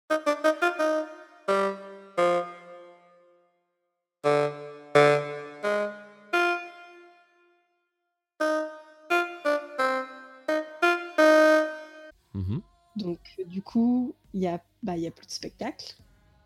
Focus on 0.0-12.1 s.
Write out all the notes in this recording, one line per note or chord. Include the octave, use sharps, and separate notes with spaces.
D#4
D4
D#4
F4
D#4
G3
F3
D3
D3
G#3
F4
D#4
F4
D4
C4
D#4
F4
D#4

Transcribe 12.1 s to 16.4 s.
Mmh donc, du coup, il n'y a, bah, a plus de spectacle.